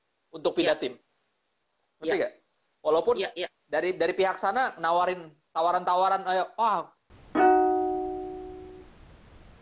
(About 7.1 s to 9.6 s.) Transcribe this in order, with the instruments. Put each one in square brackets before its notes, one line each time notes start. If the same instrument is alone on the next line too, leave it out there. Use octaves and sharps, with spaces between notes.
[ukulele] D#4 F4 F#4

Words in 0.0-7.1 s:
untuk pindah Yeah. tim. Ngerti Yeah. nggak? Walaupun Ya. Ya. dari dari pihak sana nawarin tawaran-tawaran, ayo, ah,